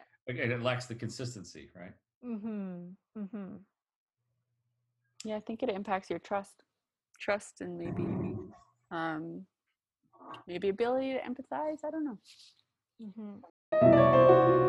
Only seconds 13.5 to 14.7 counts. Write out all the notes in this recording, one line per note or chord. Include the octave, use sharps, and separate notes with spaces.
D#5
C2 B2 E5
D5
C#5
C5
F#4
F4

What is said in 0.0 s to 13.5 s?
Again, it lacks the consistency, right? Mm-hmm. Mm-hmm. Yeah, I think it impacts your trust, trust, and maybe, um, maybe ability to empathize. I don't know. Mm-hmm.